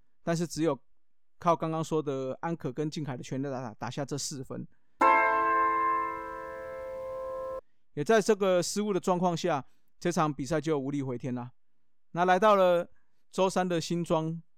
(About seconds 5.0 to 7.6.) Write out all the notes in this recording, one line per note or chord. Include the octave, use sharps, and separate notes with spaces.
E4 A4 C5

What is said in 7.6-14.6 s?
也在这个失误的状况下，这场比赛就无力回天了。那来到了周三的新庄